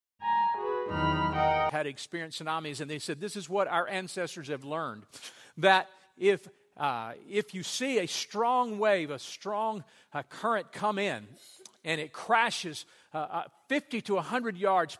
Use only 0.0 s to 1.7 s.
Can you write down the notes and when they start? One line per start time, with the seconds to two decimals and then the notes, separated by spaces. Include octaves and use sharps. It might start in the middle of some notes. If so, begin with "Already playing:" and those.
0.21 G#5 A#5
0.56 F#4 G#4 B4
0.88 E2 D#3 F#3 D#4 B5 F6
1.34 A#4 D#5 F#5 G5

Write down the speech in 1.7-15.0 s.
had experienced tsunamis. And they said, This is what our ancestors have learned that if, uh, if you see a strong wave, a strong uh, current come in, and it crashes uh, uh, 50 to 100 yards